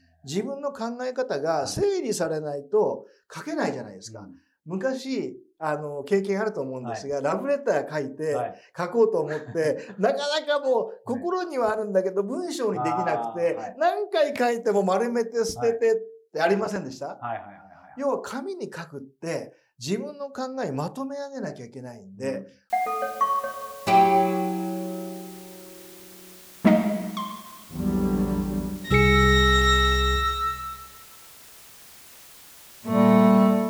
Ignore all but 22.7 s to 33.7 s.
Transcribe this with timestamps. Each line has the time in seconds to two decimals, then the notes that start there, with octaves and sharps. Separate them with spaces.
22.73 F#5
22.86 A4
23.02 C#5
23.21 C#6
23.44 C#5
23.87 F#3 E4 G4
26.65 F#3 G#3 A3 D#4 D#5 F5
27.17 C6
27.71 A#1 E2 D3 F#3 G3
28.91 C2 G#4 E6 A#6 C#7
32.86 A#2 G3 A3